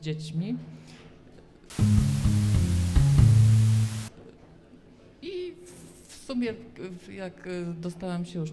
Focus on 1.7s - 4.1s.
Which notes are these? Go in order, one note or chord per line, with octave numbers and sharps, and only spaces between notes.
G#2
C#3
G#2
F2
C#3
A2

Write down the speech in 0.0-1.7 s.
dziećmi.